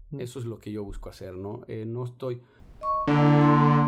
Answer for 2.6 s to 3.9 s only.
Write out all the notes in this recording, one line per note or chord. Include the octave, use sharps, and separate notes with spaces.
D#5 C#6
D3 A#3 E4 D5
A#3 C6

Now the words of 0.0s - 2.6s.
Eso es lo que yo busco hacer, ¿no? no estoy